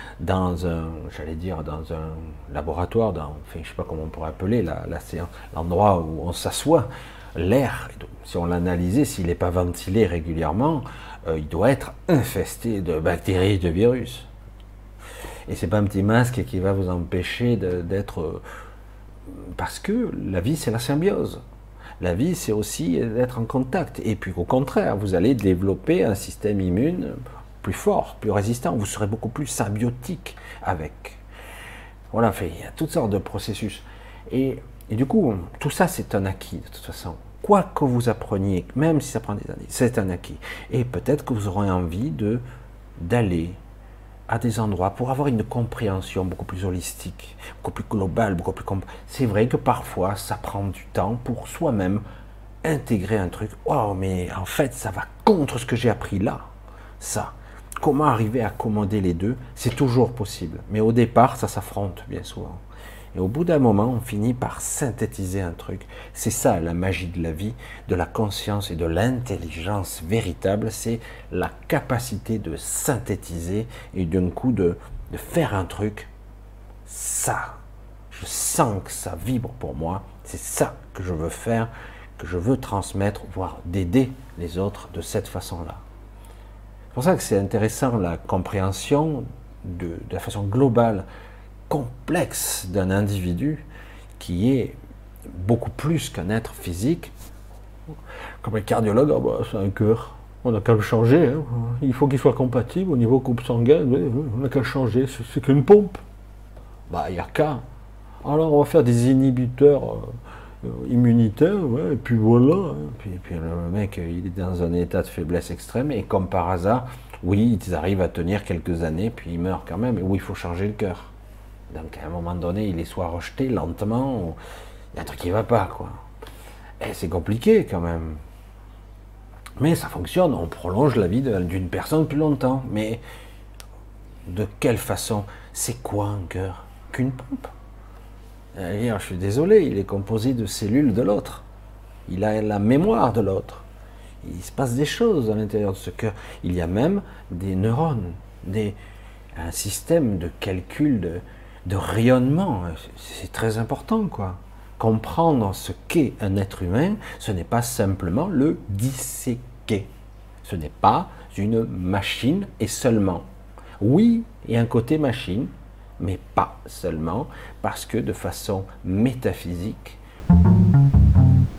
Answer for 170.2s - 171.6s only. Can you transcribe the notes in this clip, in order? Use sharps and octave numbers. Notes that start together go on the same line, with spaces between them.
E2 F3
G#2 F3 F#3
C#3
C#2 G2
F#2 C3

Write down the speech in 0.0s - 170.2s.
Dans un, j'allais dire, dans un laboratoire, dans, enfin, je sais pas comment on pourrait appeler la, l'endroit où on s'assoit, l'air, si on l'analysait, s'il n'est pas ventilé régulièrement, il doit être infesté de bactéries de virus. Et c'est pas un petit masque qui va vous empêcher d'être parce que la vie, c'est la symbiose. La vie, c'est aussi d'être en contact. Et puis au contraire, vous allez développer un système immune plus fort, plus résistant. Vous serez beaucoup plus symbiotique avec. Voilà, fait, il y a toutes sortes de processus. Et, du coup, tout ça, c'est un acquis de toute façon. Quoi que vous appreniez, même si ça prend des années, c'est un acquis. Et peut-être que vous aurez envie de d'aller à des endroits pour avoir une compréhension beaucoup plus holistique, beaucoup plus globale, beaucoup plus C'est vrai que parfois ça prend du temps pour soi-même intégrer un truc. Oh, mais en fait, ça va contre ce que j'ai appris là. Ça. Comment arriver à commander les deux C'est toujours possible. Mais au départ, ça s'affronte bien souvent. Et au bout d'un moment, on finit par synthétiser un truc. C'est ça la magie de la vie, de la conscience et de l'intelligence véritable. C'est la capacité de synthétiser et d'un coup de, de faire un truc. Ça, je sens que ça vibre pour moi. C'est ça que je veux faire, que je veux transmettre, voire d'aider les autres de cette façon-là. C'est pour ça que c'est intéressant la compréhension de, la façon globale complexe d'un individu qui est beaucoup plus qu'un être physique. Comme un cardiologue, ah bah, c'est un cœur. On n'a qu'à le changer. Hein. Il faut qu'il soit compatible au niveau coupe sanguine. On n'a qu'à le changer. C'est qu'une pompe. Bah, il n'y a qu'à. Alors, on va faire des inhibiteurs euh, immunitaires. et puis voilà. Hein. Puis, le mec, il est dans un état de faiblesse extrême. Et comme par hasard, oui, ils arrivent à tenir quelques années. Puis ils meurent quand même. Et oui, il faut changer le cœur. Donc à un moment donné, il est soit rejeté lentement, ou il y a un truc qui ne va pas, quoi. Et c'est compliqué quand même. Mais ça fonctionne, on prolonge la vie d'une personne plus longtemps. Mais de quelle façon C'est quoi un cœur? Qu'une pompe? Je suis désolé, il est composé de cellules de l'autre. Il a la mémoire de l'autre. Il se passe des choses à l'intérieur de ce cœur. Il y a même des neurones, des, un système de calcul de, de rayonnement. C'est très important, quoi. Comprendre ce qu'est un être humain, ce n'est pas simplement le disséquer. Ce n'est pas une machine et seulement. Oui, il y a un côté machine, mais pas seulement, parce que de façon métaphysique,